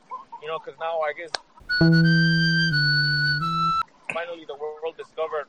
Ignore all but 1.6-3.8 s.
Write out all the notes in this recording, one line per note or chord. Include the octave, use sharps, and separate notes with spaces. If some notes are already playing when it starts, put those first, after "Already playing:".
F#6
E3
F#6
G6
D3 F#6
E3 E6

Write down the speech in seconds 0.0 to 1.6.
you know, because now I guess